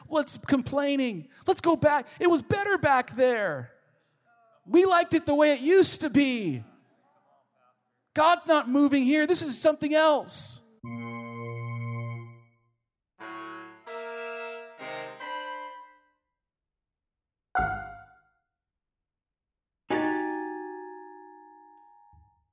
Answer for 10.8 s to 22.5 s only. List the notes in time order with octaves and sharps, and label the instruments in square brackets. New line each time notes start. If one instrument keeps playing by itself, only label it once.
[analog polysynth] A#2 C6 C#7
[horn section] A2 F#3
A#3 A#4 E5
C3 D#3 G#3 C4 A#4
D4 C5 B5
[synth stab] G#1 F5 F#5
[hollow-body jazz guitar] D#4 F#4 G4 [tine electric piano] G#5 A#5 A6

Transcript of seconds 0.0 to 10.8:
Let's complaining. Let's go back. It was better back there. We liked it the way it used to be. God's not moving here. This is something else,